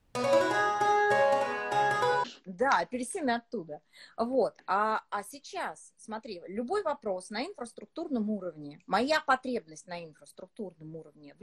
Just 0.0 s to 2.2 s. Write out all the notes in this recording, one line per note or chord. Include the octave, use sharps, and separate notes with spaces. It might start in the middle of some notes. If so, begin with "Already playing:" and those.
B3
C#4
E4
F#4
G#3 G#4
G#3 G#4
G#3 C#4
C#4
G#3 B3
C#3 G#4
G#4
C#3 B4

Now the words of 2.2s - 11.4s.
Да, апельсины оттуда. Вот. А, а сейчас, смотри, любой вопрос на инфраструктурном уровне, моя потребность на инфраструктурном уровне в